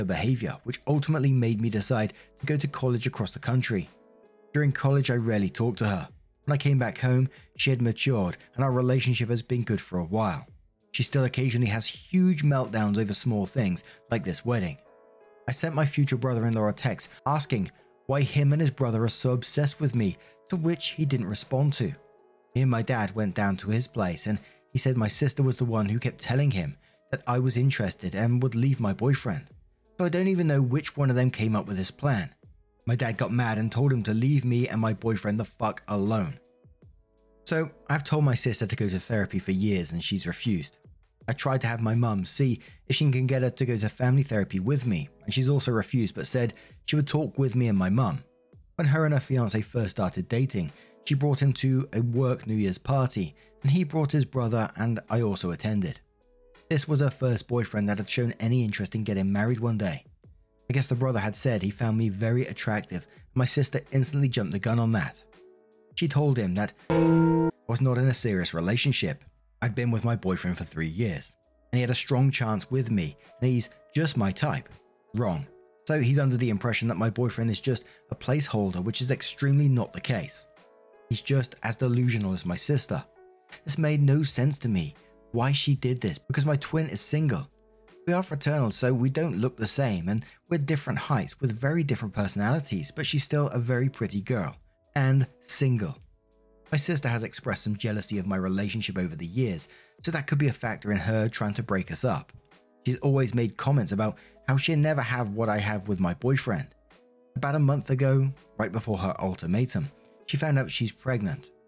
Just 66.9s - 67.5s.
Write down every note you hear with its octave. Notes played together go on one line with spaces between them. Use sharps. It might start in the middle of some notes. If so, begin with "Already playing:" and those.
Already playing: E3 A#4 C5